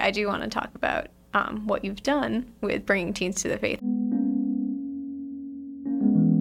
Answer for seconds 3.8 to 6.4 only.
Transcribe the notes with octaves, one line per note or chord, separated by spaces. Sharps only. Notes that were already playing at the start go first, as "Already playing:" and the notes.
Already playing: G#3 B3
A#3 C#4
A#3 C#4
G#3 B3
E3 G#3